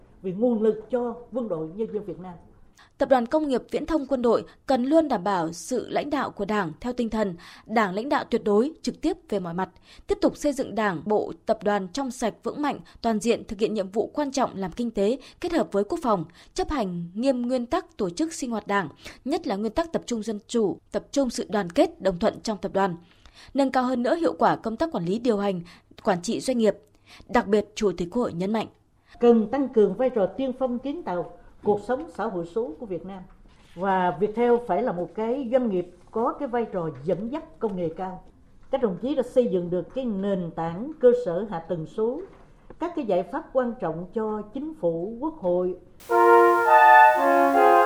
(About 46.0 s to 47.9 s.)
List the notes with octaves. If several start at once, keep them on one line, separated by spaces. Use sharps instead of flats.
F4 A#4
D#5 F#5 A5
C#4 F4
F4 G#4 C5 F5 G5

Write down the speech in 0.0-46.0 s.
về nguồn lực cho quân đội nhân dân Việt Nam. Tập đoàn Công nghiệp Viễn thông Quân đội cần luôn đảm bảo sự lãnh đạo của Đảng theo tinh thần Đảng lãnh đạo tuyệt đối, trực tiếp về mọi mặt, tiếp tục xây dựng Đảng, bộ, tập đoàn trong sạch vững mạnh, toàn diện thực hiện nhiệm vụ quan trọng làm kinh tế kết hợp với quốc phòng, chấp hành nghiêm nguyên tắc tổ chức sinh hoạt Đảng, nhất là nguyên tắc tập trung dân chủ, tập trung sự đoàn kết, đồng thuận trong tập đoàn. Nâng cao hơn nữa hiệu quả công tác quản lý điều hành, quản trị doanh nghiệp. Đặc biệt, Chủ tịch Quốc hội nhấn mạnh cần tăng cường vai trò tiên phong kiến tạo cuộc sống xã hội số của Việt Nam và Viettel phải là một cái doanh nghiệp có cái vai trò dẫn dắt công nghệ cao. Các đồng chí đã xây dựng được cái nền tảng cơ sở hạ tầng số, các cái giải pháp quan trọng cho chính phủ, quốc hội,